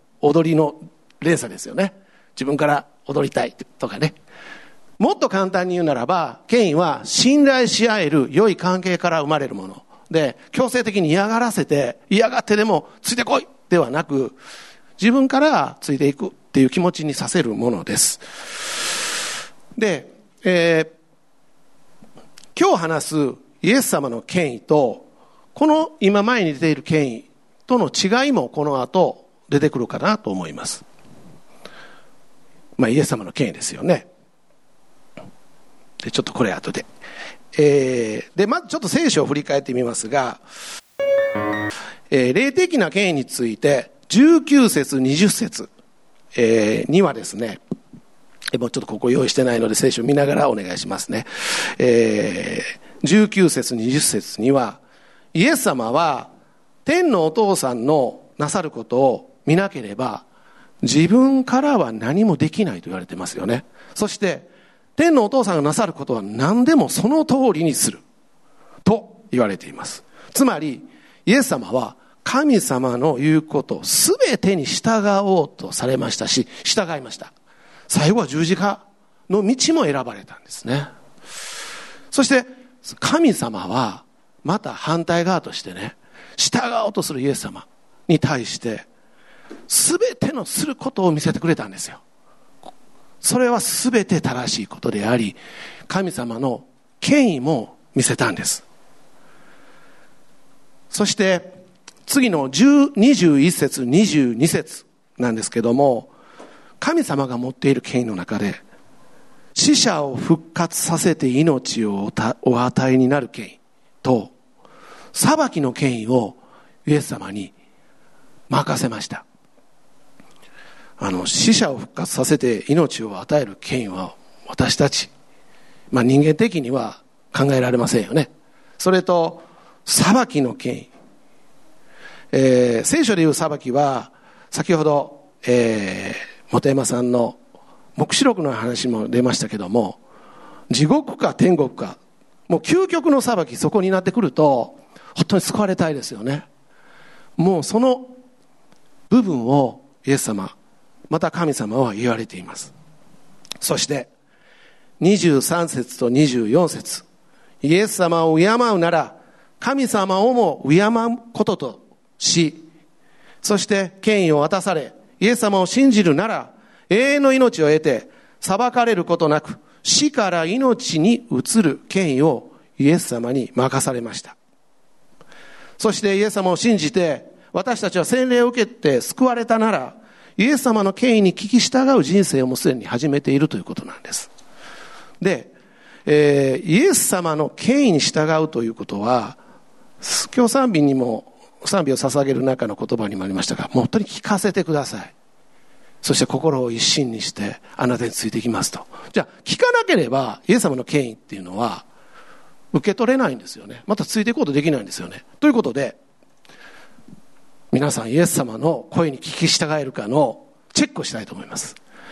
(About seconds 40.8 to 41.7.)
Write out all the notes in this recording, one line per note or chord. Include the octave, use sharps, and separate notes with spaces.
C#5
A6
G#2
A#6